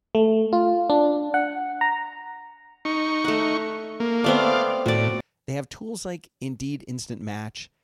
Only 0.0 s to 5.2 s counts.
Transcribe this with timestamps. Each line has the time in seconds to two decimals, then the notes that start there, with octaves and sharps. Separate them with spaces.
0.15 A3
0.53 F4
0.90 D4
1.34 F#5
1.81 A#5
2.85 D#4 C#6
3.25 A3 F#5
4.00 A#3
4.24 A3 B3 C4 D5 F5
4.86 A2 F#4 D5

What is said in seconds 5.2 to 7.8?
They have tools like Indeed Instant Match.